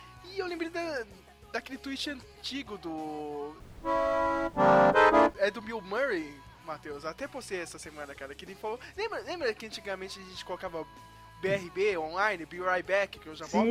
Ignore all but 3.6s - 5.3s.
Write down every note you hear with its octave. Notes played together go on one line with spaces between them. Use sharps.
C#4 E4
D3 F3 G3 A#3 C4 D4
D#4 G#4 A4 B4 C5 D#5
A3 A#3 D4 E4 F4 G#4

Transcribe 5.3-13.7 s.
É do Bill Murray, Matheus. Até postei essa semana, cara, que ele falou. Lembra, lembra que antigamente a gente colocava BRB online, Be Right Back, que eu já volto?